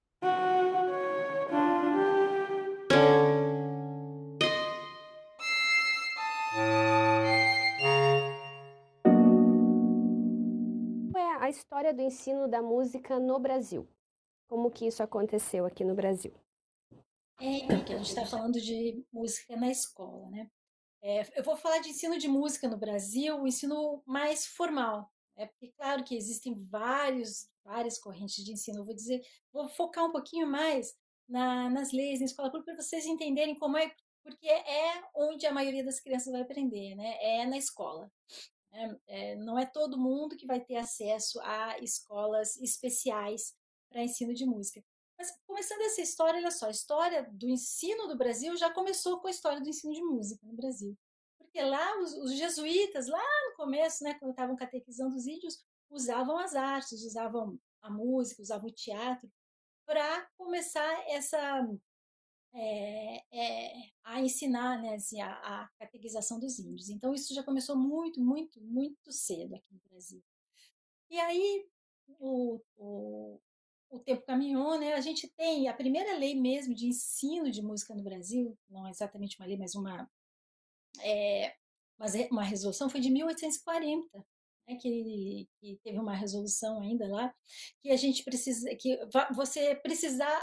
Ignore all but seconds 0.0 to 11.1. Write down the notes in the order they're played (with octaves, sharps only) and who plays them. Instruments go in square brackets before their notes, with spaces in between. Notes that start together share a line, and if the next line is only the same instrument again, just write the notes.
[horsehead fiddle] F#4
C#5
D4 F4
G4
[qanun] D3 C#4
D#5 C6
[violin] E6 C7
A5 D#6
[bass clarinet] A2
[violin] G5 C7
[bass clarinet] C#3 [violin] A#5 F7
[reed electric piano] F#3 A#3 B3 D4 F#4 D#5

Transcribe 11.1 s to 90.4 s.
é a história do ensino da música no Brasil. Como que isso aconteceu aqui no Brasil? É, então, que a gente está falando de música na escola, né? É, eu vou falar de ensino de música no Brasil, o ensino mais formal. É claro, que existem vários, várias correntes de ensino. Eu vou dizer, vou focar um pouquinho mais na, nas leis, na escola para vocês entenderem como é, porque é onde a maioria das crianças vai aprender, né? É na escola. É, é, não é todo mundo que vai ter acesso a escolas especiais para ensino de música. Mas começando essa história, olha só, a história do ensino do Brasil já começou com a história do ensino de música no Brasil. Porque lá os, os jesuítas, lá no começo, né, quando estavam catequizando os índios, usavam as artes, usavam a música, usavam o teatro para começar essa é, é, a ensinar né, assim, a, a, catequização dos índios. Então, isso já começou muito, muito, muito cedo aqui no Brasil. E aí, o, o, o tempo caminhou, né? A gente tem a primeira lei mesmo de ensino de música no Brasil, não é exatamente uma lei, mas uma, é, uma resolução, foi de 1840. Né, que, que, teve uma resolução ainda lá, que a gente precisa, que você precisar,